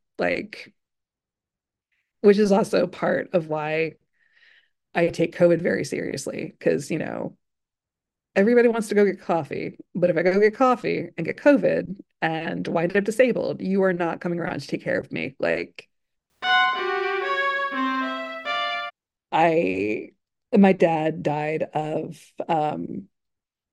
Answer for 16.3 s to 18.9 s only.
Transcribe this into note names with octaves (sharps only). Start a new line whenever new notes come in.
F#5 C6
F#4 G4
C#5
C4 C5
E5
D5 F5